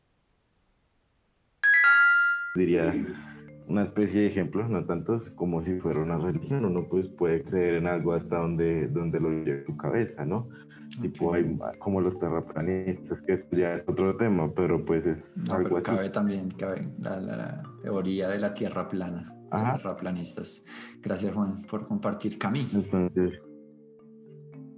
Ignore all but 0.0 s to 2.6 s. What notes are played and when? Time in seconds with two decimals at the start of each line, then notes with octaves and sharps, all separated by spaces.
1.64 G#6
1.74 B6
1.84 F6